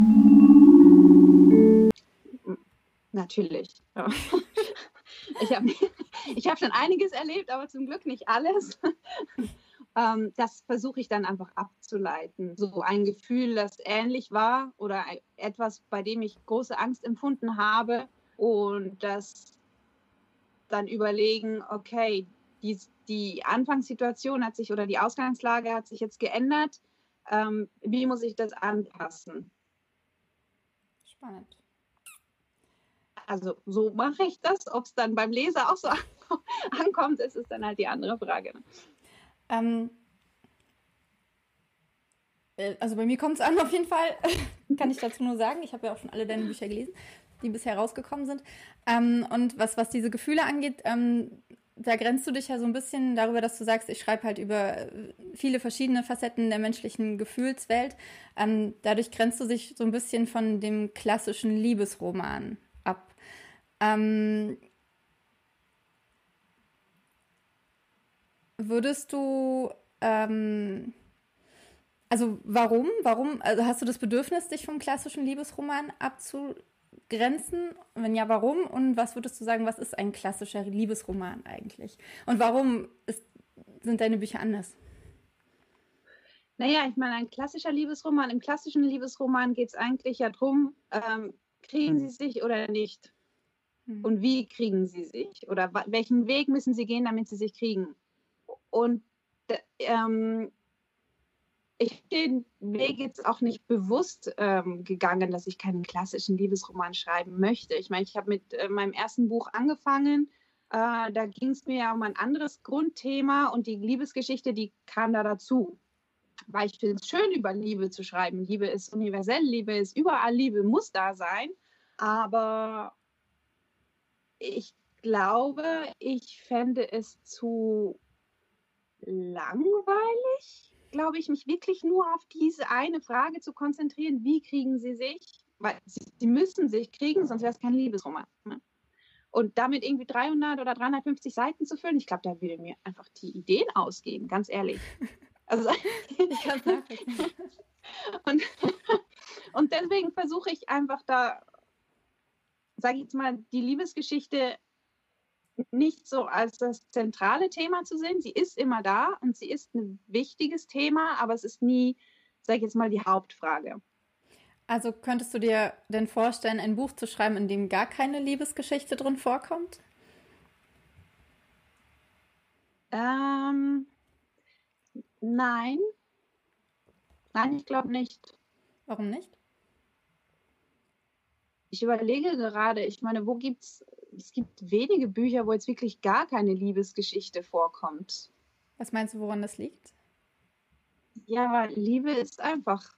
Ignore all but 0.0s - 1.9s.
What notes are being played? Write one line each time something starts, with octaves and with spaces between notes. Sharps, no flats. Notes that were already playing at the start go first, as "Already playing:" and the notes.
Already playing: G#3 A3
C#4
D4
C#4
C#4
D4
F4
F#3 F#4
A3 A4